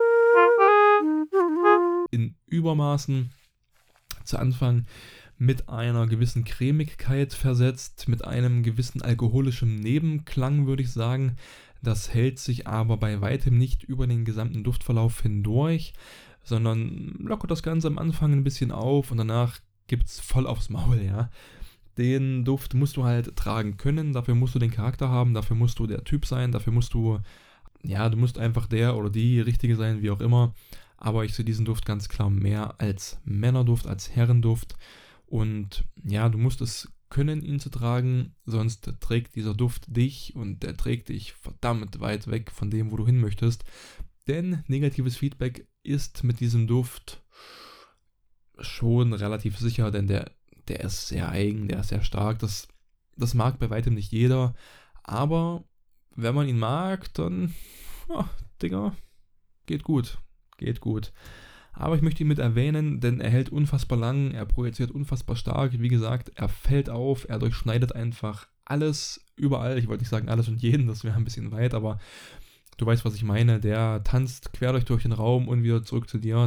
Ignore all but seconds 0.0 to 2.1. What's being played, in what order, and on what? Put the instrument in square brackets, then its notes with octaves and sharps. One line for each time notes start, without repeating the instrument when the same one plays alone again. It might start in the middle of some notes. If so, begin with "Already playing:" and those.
Already playing: [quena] A#4
[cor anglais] F4
G4
G#4
[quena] D#4
G4
F4
D#4
F4
[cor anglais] G#4